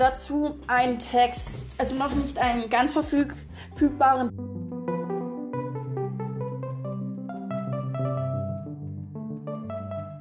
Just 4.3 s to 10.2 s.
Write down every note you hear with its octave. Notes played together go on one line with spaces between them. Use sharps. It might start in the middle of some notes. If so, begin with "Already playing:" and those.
Already playing: G2
B3
F3
B3
F3 B4
B3
G4
B3
D4
C3 B4
C3
A4
C3
G4
G3
C3 A4
C3 B4
C4
C5
C3
G3 D5
C4
C4
F5
G3
C3 E5
C3
D5
C3
E5
C3
D5
G2 E5
G2
D3
D3
G2
D3
A3
D3
A3 D5
G2
E5
G2
E5
D3